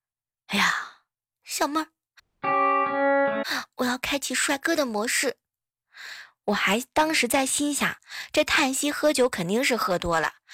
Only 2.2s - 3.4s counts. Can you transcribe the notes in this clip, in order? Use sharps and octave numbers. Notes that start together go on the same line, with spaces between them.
C#4 G4
C#4
A3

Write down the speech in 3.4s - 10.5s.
我要开启帅哥的模式。”我还当时在心想，这叹息喝酒肯定是喝多了。